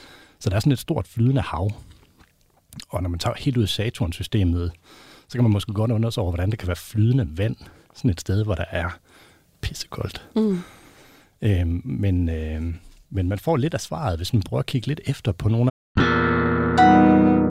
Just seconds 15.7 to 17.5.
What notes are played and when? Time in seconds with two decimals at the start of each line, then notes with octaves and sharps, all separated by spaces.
15.97 E2 A#2
16.78 G3 B3 D#4 F#5 B5